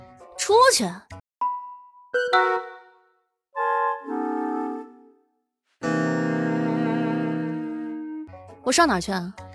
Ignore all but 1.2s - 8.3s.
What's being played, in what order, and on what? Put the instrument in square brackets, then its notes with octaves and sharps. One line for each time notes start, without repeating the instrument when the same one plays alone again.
[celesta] B5
[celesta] B4 [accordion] F#6 G6
[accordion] F#4 A#4 [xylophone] F#5 E6 F#6
[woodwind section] A#4 C#5 G#5 A5 C6
B3 C#4 D#4 G4 A4
[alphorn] C3 [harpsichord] E3 [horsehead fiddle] A#3 [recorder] D#4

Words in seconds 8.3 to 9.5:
我上哪去啊？